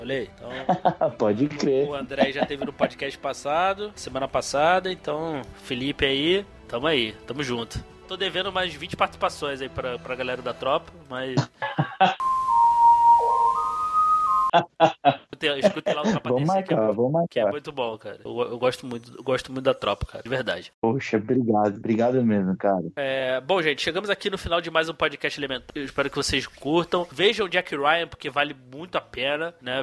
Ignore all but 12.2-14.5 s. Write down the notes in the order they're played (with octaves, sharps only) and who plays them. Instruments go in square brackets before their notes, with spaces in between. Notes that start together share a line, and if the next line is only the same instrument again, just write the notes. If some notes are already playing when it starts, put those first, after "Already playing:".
Already playing: [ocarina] C6
A#5
A#4
C6
A#5
C6
D#6
C6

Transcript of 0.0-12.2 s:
Olha aí. Então, Pode crer. O André já teve no podcast passado, semana passada, então, Felipe aí, tamo aí, tamo junto. Tô devendo mais 20 participações aí pra, pra galera da tropa, mas.